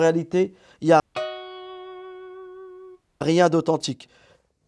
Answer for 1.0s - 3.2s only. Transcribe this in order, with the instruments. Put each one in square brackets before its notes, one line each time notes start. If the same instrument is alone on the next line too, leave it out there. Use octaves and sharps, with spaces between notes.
[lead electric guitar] F#4 [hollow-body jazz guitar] D#5 F#5